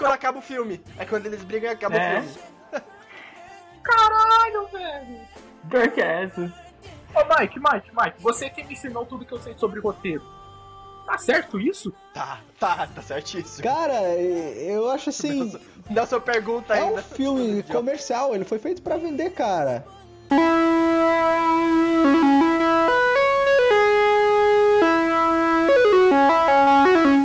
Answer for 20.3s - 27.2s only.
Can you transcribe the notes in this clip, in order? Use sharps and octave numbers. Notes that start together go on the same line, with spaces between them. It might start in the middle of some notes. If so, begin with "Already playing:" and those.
C#4
E4
C#4
E4
C#4
E4
E4
B4
C#5
C#5
B4
G#4
E4
C#5
B4
G#4
F#4
C#4
E4
C#4
C#4
F#4
E4
C#4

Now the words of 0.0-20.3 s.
quando acaba o filme. É quando eles brigam e acaba É. o filme. Caralho, velho. Pior que é essa. Ô, Mike, Mike, Mike, você que me ensinou tudo que eu sei sobre roteiro. Tá certo isso? Tá, tá, tá certíssimo. Cara, eu acho assim. Dá sua pergunta É um filme comercial, ele foi feito pra vender, cara.